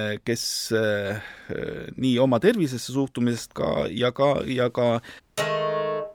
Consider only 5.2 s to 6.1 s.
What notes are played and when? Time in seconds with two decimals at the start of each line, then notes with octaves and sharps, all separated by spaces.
5.38 D#3 G#3 A3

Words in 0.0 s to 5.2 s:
kes nii oma tervisesse suhtumisest ka ja ka, ja ka